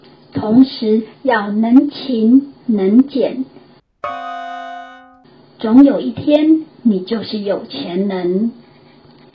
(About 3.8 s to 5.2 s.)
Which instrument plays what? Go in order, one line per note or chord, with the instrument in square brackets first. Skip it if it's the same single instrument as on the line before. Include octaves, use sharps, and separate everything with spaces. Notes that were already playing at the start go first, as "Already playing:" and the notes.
[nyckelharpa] C4 F#5 [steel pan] D5 C#6 [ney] F5 [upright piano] D#6